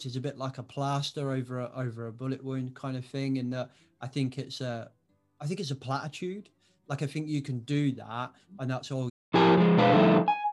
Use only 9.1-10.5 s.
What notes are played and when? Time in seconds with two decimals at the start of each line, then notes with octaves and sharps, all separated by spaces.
9.34 F3 E4 G4 A#4 G#5
9.57 F3 G#3
9.77 B2 G#3 D4 B4 C5 F5
9.92 D3 F3 G3 A3 D#4 E4
10.28 G#5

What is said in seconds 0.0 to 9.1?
It's a bit like a plaster over a, over a bullet wound kind of thing. In that, I think it's a, I think it's a platitude. Like I think you can do that, and that's all.